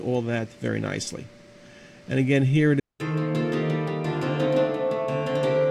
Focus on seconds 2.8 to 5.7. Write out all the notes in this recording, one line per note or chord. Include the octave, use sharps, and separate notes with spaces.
D#3 A4 C5
A#3
A#3 F4 A4
D#3 D#4 G4
G3
G3
D3 D4 F4
D3 C4 D#4
A3 C4 D#4
A3 C4 D4
A3
A3
D3 C4
D3 C4
D4
D3 G4 A#4